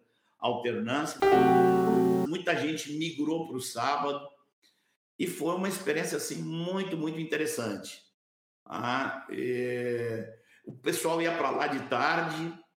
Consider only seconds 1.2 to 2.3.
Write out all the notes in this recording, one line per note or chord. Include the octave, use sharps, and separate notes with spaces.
G4
C3 F#3 A3 F#4
C3 F#3 A3